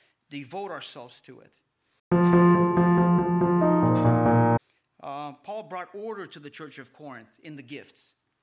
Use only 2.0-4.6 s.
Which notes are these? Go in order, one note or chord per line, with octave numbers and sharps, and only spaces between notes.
F3
F3
F3
F3
F3
F3
F3
D#4
A#2
A#2
A#2